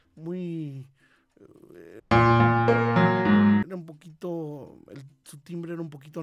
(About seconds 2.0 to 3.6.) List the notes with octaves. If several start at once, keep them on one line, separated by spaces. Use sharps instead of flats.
A#2
A#2
A#3
F#3
G#2